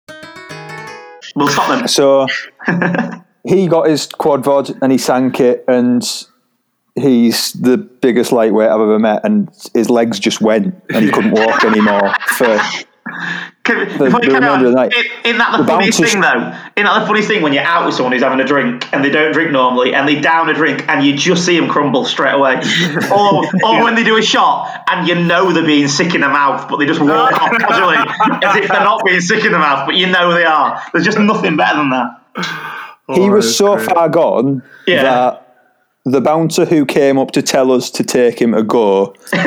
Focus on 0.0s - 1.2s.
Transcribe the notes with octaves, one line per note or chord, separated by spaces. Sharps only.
D#4
E4
F#4
D#3 E4 G#4
F#4 A4
A3
G#4 B4